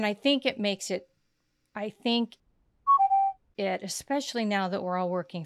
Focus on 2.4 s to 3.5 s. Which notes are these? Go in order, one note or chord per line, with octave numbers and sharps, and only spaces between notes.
C#6
G5
G5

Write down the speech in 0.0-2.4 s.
I think it makes it, I think